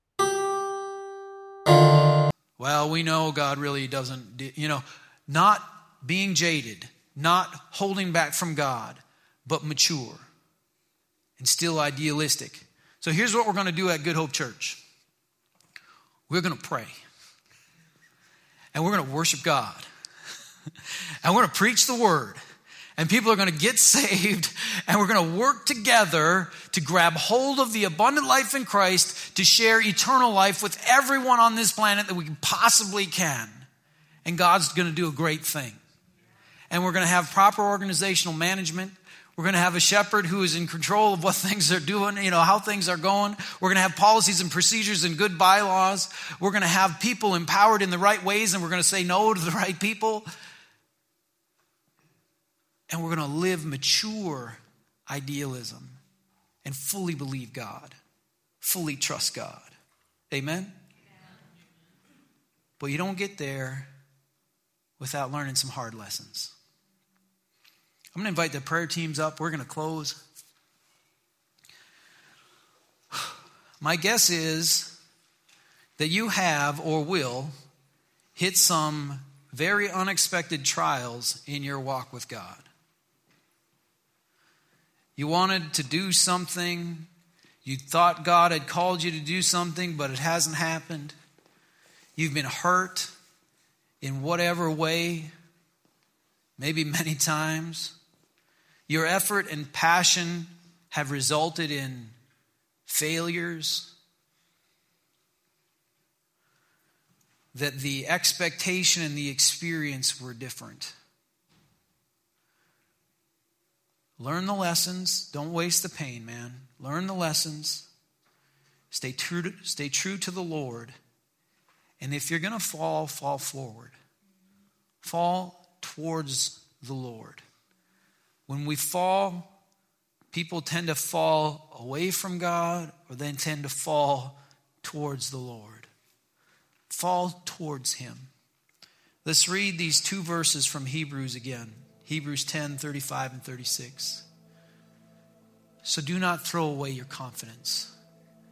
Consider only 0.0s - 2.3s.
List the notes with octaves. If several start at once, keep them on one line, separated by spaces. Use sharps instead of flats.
G4
D3 D#3 F4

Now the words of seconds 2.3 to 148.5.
well, we know God really doesn't, you know, not being jaded, not holding back from God, but mature and still idealistic. So here's what we're going to do at Good Hope Church. We're going to pray, and we're going to worship God, and we're going to preach the word and people are going to get saved, and we're going to work together to grab hold of the abundant life in Christ to share eternal life with everyone on this planet that we possibly can. And God's going to do a great thing. And we're going to have proper organizational management. We're going to have a shepherd who is in control of what things are doing, you know, how things are going. We're going to have policies and procedures and good bylaws. We're going to have people empowered in the right ways, and we're going to say no to the right people and we're going to live mature idealism and fully believe God, fully trust God. Amen? But you don't get there without learning some hard lessons. I'm going to invite the prayer teams up. We're going to close. My guess is that you have or will hit some very unexpected trials in your walk with God. You wanted to do something. You thought God had called you to do something, but it hasn't happened. You've been hurt in whatever way, maybe many times. Your effort and passion have resulted in failures. That the expectation and the experience were different. Learn the lessons. Don't waste the pain, man. Learn the lessons. Stay true to, stay true to the Lord. And if you're going to fall, fall forward. Fall towards the Lord. When we fall, people tend to fall away from God or they tend to fall towards the Lord. Fall towards Him. Let's read these two verses from Hebrews again Hebrews 10 35 and 36. So do not throw away your confidence,